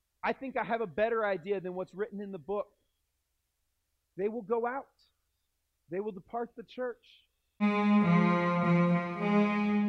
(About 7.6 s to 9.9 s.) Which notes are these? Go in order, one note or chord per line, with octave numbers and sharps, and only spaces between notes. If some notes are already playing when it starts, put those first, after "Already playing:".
Already playing: G#3
F3
F3
F3
G#3